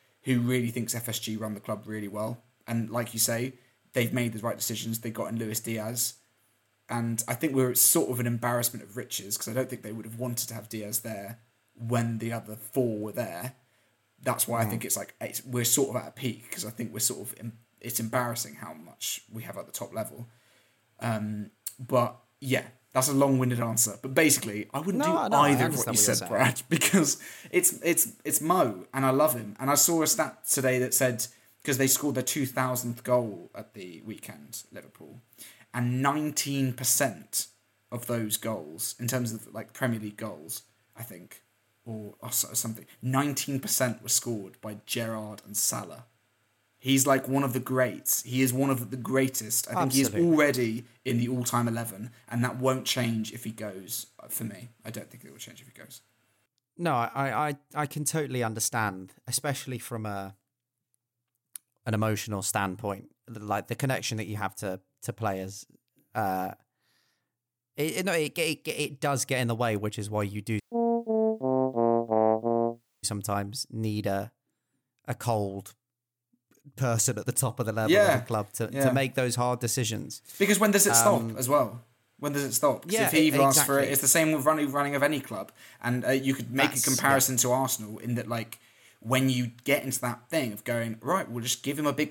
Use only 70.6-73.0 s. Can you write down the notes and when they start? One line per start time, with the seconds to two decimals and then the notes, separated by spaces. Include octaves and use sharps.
70.73 A#3
71.07 A3
71.42 C3
71.75 A#2
72.10 A2
72.43 A#2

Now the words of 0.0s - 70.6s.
who really thinks FSG run the club really well. And like you say, they've made the right decisions. They got in Luis Diaz and I think we're sort of an embarrassment of riches because I don't think they would have wanted to have Diaz there when the other four were there. That's why mm. I think it's like it's, we're sort of at a peak because I think we're sort of it's embarrassing how much we have at the top level. Um, but yeah, that's a long-winded answer. But basically, I wouldn't no, do no, either of what you what said, Brad, because it's it's it's Mo and I love him. And I saw a stat today that said because they scored their two thousandth goal at the weekend, Liverpool and 19% of those goals, in terms of like Premier League goals, I think, or, or something, 19% were scored by Gerrard and Salah. He's like one of the greats. He is one of the greatest. I think Absolutely. he is already in the all-time eleven, and that won't change if he goes. Uh, for me, I don't think it will change if he goes. No, I, I, I can totally understand, especially from a an emotional standpoint, like the connection that you have to to players. Uh, it, no, it, it it does get in the way, which is why you do